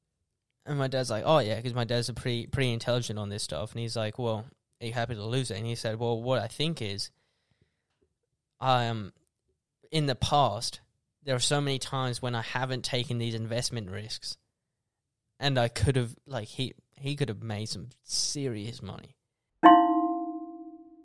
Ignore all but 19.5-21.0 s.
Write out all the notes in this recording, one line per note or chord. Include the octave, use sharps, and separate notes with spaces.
C#4 D#4 E4 F5 C6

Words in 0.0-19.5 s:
and my dad's like, "Oh yeah," because my dad's a pretty pretty intelligent on this stuff, and he's like, "Well, are you happy to lose it?" And he said, "Well, what I think is, um, in the past, there are so many times when I haven't taken these investment risks, and I could have like he he could have made some serious money,